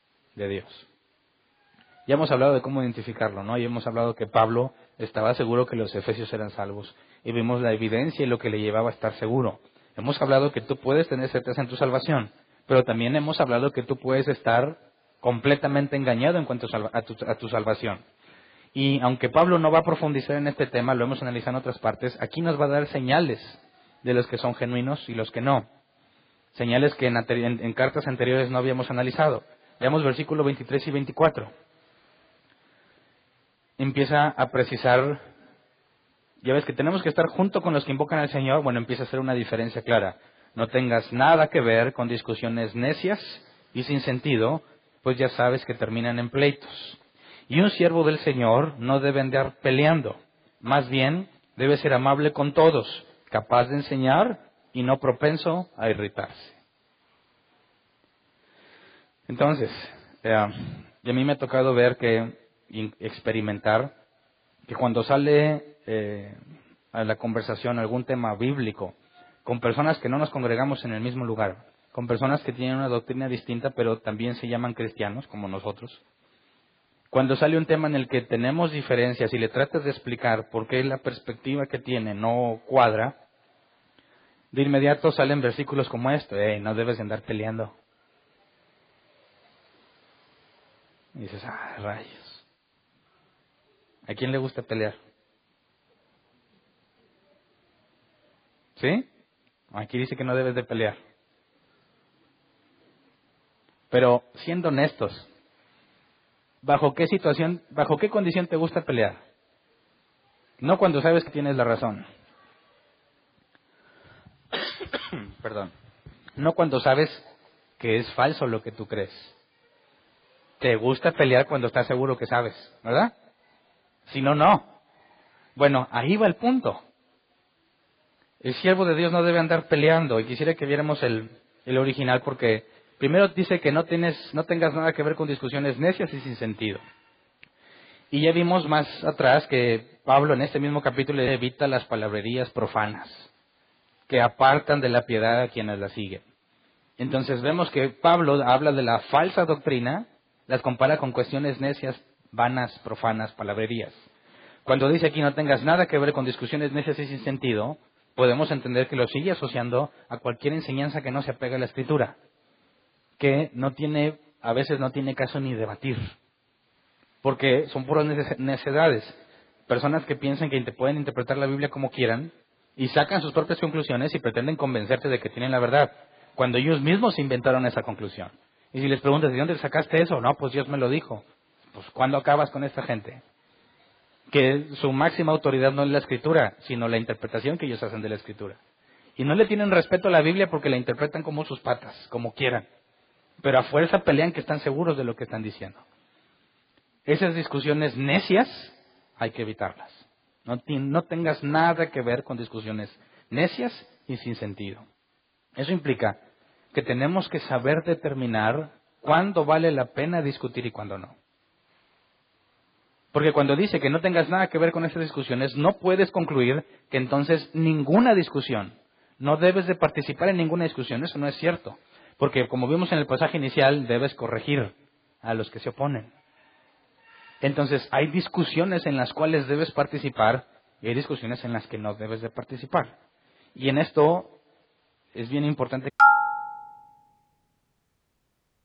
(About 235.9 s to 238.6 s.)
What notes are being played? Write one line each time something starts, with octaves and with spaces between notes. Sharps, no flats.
G#5 A5 E6 F6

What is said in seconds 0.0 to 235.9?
de Dios. Ya hemos hablado de cómo identificarlo, ¿no? Y hemos hablado que Pablo estaba seguro que los efesios eran salvos. Y vimos la evidencia y lo que le llevaba a estar seguro. Hemos hablado que tú puedes tener certeza en tu salvación, pero también hemos hablado que tú puedes estar completamente engañado en cuanto a tu, a tu salvación. Y aunque Pablo no va a profundizar en este tema, lo hemos analizado en otras partes, aquí nos va a dar señales de los que son genuinos y los que no. Señales que en, cartas anteriores no habíamos analizado. Veamos versículo 23 y 24. Empieza a precisar, ya ves que tenemos que estar junto con los que invocan al Señor, bueno, empieza a hacer una diferencia clara. No tengas nada que ver con discusiones necias y sin sentido, pues ya sabes que terminan en pleitos. Y un siervo del Señor no debe andar peleando, más bien debe ser amable con todos, capaz de enseñar y no propenso a irritarse. Entonces, eh, a mí me ha tocado ver que, y experimentar, que cuando sale eh, a la conversación algún tema bíblico, con personas que no nos congregamos en el mismo lugar, con personas que tienen una doctrina distinta, pero también se llaman cristianos, como nosotros, cuando sale un tema en el que tenemos diferencias y le tratas de explicar por qué la perspectiva que tiene no cuadra, de inmediato salen versículos como esto, no debes andar peleando. Dices, ah, rayos. ¿A quién le gusta pelear? ¿Sí? Aquí dice que no debes de pelear. Pero siendo honestos, ¿bajo qué situación, bajo qué condición te gusta pelear? No cuando sabes que tienes la razón. Perdón. No cuando sabes que es falso lo que tú crees. Te gusta pelear cuando estás seguro que sabes, ¿verdad? Si no, no. Bueno, ahí va el punto. El siervo de Dios no debe andar peleando y quisiera que viéramos el, el original porque primero dice que no, tienes, no tengas nada que ver con discusiones necias y sin sentido. Y ya vimos más atrás que Pablo en este mismo capítulo evita las palabrerías profanas que apartan de la piedad a quienes la siguen. Entonces vemos que Pablo habla de la falsa doctrina, las compara con cuestiones necias, vanas, profanas, palabrerías. Cuando dice aquí no tengas nada que ver con discusiones necias y sin sentido, podemos entender que lo sigue asociando a cualquier enseñanza que no se apega a la escritura, que no tiene, a veces no tiene caso ni debatir, porque son puras necedades. Personas que piensan que pueden interpretar la Biblia como quieran, y sacan sus propias conclusiones y pretenden convencerte de que tienen la verdad, cuando ellos mismos inventaron esa conclusión. Y si les preguntas, ¿de dónde sacaste eso? No, pues Dios me lo dijo. Pues ¿cuándo acabas con esta gente? Que su máxima autoridad no es la escritura, sino la interpretación que ellos hacen de la escritura. Y no le tienen respeto a la Biblia porque la interpretan como sus patas, como quieran. Pero a fuerza pelean que están seguros de lo que están diciendo. Esas discusiones necias hay que evitarlas. No, tengas nada que ver con discusiones necias y sin sentido. Eso implica que tenemos que saber determinar cuándo vale la pena discutir y cuándo no. Porque cuando dice que no tengas nada que ver con esas discusiones, no puedes concluir que entonces ninguna discusión, no debes de participar en ninguna discusión. Eso no es cierto. Porque como vimos en el pasaje inicial, debes corregir a los que se oponen. Entonces, hay discusiones en las cuales debes participar y hay discusiones en las que no debes de participar. Y en esto es bien importante